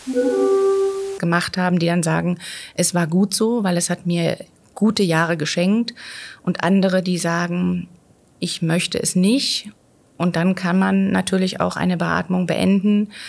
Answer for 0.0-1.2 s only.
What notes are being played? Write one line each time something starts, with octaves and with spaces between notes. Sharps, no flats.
C4
B4
C#4
G4